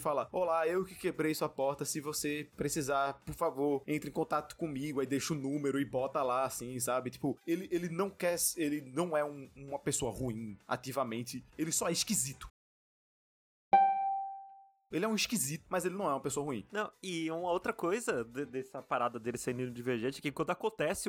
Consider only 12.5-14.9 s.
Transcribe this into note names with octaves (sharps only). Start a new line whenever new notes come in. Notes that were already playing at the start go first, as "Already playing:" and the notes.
G5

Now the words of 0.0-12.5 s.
e fala: Olá, eu que quebrei sua porta, se você precisar, por favor, entre em contato comigo, aí deixa o número e bota lá, assim, sabe? Tipo, ele, ele não quer, ele não é um- uma pessoa ruim ativamente, ele só é esquisito.